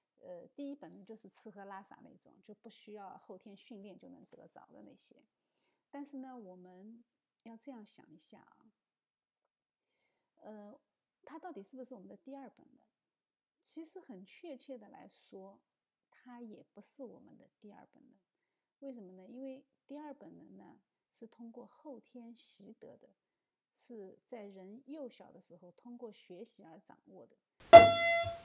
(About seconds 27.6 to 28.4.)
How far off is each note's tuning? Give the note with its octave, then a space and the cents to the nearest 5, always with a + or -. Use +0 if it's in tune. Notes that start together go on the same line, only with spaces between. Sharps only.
E5 +45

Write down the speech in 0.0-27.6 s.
呃，第一本能就是吃喝拉撒那种，就不需要后天训练就能得着的那些。但是呢，我们要这样想一下啊，呃，它到底是不是我们的第二本能？其实很确切的来说，它也不是我们的第二本能。为什么呢？因为第二本能呢是通过后天习得的，是在人幼小的时候通过学习而掌握的。